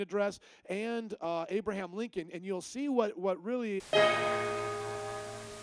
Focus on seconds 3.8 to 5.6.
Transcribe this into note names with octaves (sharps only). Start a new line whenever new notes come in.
A2 G#4 D#5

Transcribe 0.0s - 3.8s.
address, and uh, Abraham Lincoln. And you'll see what, what really